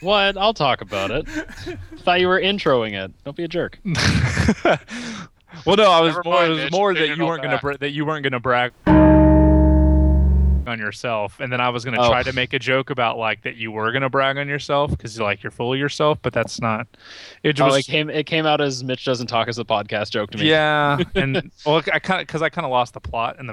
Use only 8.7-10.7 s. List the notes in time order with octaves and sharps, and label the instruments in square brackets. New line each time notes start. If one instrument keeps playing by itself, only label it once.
[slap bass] C#2 F#3 [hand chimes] D#4 D#5 A5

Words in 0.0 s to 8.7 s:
What? I'll talk about it. Thought you were introing it. Don't be a jerk. well, no, I was Never more. mind, it was Mitch, more that you weren't gonna bra- that you weren't gonna brag